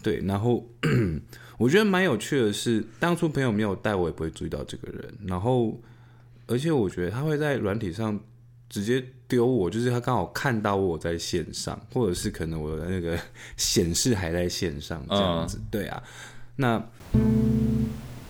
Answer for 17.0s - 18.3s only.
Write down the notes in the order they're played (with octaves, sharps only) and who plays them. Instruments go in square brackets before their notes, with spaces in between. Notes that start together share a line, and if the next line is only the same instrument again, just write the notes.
[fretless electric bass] C#2 B2 A3